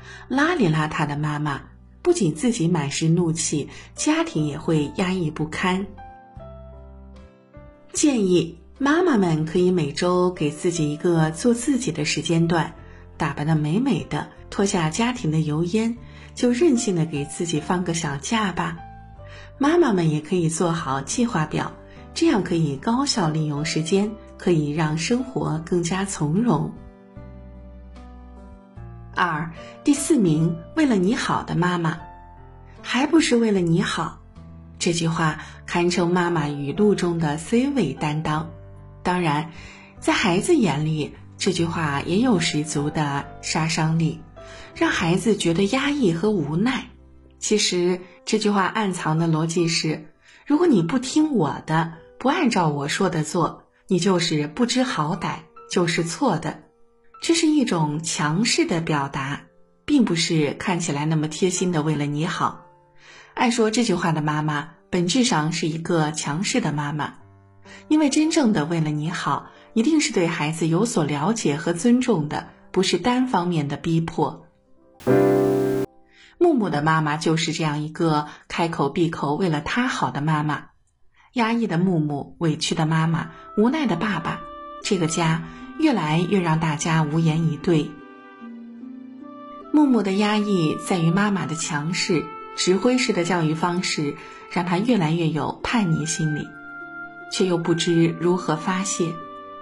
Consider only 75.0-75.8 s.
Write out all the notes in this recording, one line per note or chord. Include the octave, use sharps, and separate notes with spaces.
C3 G3 D4 F4 B4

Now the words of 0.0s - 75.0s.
邋里邋遢的妈妈，不仅自己满是怒气，家庭也会压抑不堪。建议妈妈们可以每周给自己一个做自己的时间段，打扮的美美的，脱下家庭的油烟，就任性的给自己放个小假吧。妈妈们也可以做好计划表，这样可以高效利用时间，可以让生活更加从容。二第四名，为了你好的妈妈，还不是为了你好。这句话堪称妈妈语录中的 C 位担当。当然，在孩子眼里，这句话也有十足的杀伤力，让孩子觉得压抑和无奈。其实，这句话暗藏的逻辑是：如果你不听我的，不按照我说的做，你就是不知好歹，就是错的。这是一种强势的表达，并不是看起来那么贴心的为了你好。爱说这句话的妈妈，本质上是一个强势的妈妈，因为真正的为了你好，一定是对孩子有所了解和尊重的，不是单方面的逼迫。